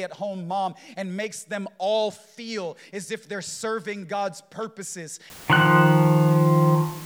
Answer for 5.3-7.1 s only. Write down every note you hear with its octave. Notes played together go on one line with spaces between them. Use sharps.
D#3 F3 F#6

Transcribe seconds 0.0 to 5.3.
at home mom and makes them all feel as if they're serving God's purposes.